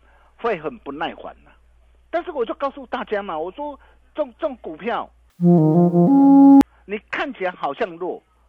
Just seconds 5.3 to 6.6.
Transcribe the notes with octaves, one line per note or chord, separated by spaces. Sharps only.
F3
D#3
F3
F3
C#4